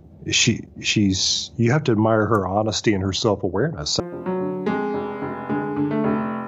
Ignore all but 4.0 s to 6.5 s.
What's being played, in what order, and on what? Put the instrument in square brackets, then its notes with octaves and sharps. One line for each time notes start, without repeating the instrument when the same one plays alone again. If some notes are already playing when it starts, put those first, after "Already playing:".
Already playing: [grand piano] F3
[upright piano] F1
[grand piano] F#3
[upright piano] D3
[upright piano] F2 [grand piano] G#3
[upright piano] F1
F1
[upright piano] D3 [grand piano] G#3
[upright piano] D3
[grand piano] A3
[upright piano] F1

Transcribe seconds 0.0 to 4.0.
she, she's. You have to admire her honesty and her self awareness.